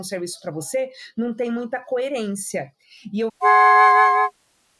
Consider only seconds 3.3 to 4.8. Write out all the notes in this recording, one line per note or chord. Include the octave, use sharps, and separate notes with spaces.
G#4 F#5 C6